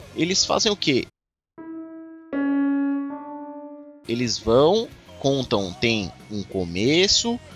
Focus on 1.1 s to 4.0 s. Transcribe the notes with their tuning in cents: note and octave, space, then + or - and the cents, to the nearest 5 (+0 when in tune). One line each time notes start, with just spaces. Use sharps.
E4 -30
C#4 +15
D4 -5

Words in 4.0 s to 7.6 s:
Eles vão, contam, tem um começo,